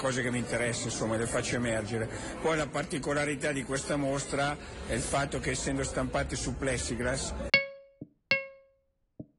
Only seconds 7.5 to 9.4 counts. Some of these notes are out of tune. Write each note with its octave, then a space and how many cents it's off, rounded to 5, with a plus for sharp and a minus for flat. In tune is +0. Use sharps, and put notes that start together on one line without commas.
C#5 -10
C#5 -35